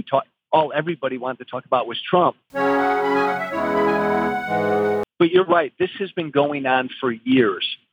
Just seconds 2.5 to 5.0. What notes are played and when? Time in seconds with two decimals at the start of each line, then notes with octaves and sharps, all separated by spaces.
2.55 C#3 F#3 C#4 C#5
2.78 F#5
3.03 B5
3.15 G#5
3.26 F#5
3.38 E5
3.51 E2 C#3 G#3 E4 C#5
3.63 F#5
3.75 B5
3.86 G#5
3.99 F#5
4.46 G#2 E3 G#3
4.82 F#5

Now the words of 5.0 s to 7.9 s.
But you're right. This has been going on for years,